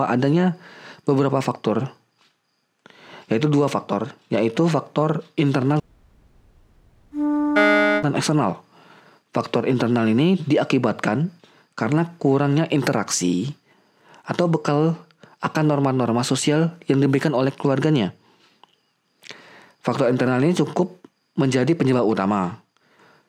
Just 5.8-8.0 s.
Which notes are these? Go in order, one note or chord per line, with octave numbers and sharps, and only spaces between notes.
D4
G#3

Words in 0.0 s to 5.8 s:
adanya beberapa faktor yaitu dua faktor yaitu faktor internal